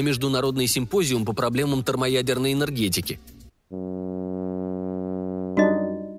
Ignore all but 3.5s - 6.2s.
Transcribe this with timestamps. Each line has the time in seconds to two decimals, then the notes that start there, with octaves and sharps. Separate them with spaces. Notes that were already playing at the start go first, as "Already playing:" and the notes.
3.72 F#2
5.57 G3 D4 D#4 F#4 D#5